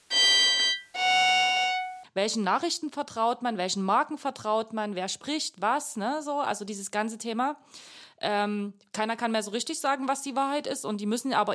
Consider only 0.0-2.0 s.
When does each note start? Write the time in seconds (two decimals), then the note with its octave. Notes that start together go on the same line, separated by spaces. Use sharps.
0.12 G6 B6
0.97 F#5 F7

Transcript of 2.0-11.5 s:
welchen Nachrichten vertraut man, welchen Marken vertraut man, wer spricht was, ne, so, also dieses ganze Thema. Ähm, keiner kann mehr so richtig sagen, was die Wahrheit ist und die müssen aber